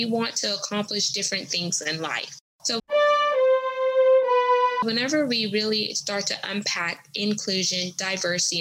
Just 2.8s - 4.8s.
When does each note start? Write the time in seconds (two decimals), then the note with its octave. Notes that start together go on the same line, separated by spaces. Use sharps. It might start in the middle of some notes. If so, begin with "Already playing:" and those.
2.92 D5
3.36 C5
4.26 B4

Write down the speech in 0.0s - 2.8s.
want to accomplish different things in life. So